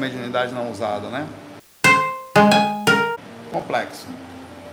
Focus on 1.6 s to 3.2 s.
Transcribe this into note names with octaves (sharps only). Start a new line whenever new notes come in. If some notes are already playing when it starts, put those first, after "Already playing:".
C5
G#3
G#5
A#4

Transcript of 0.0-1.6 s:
mediunidade não usada, né?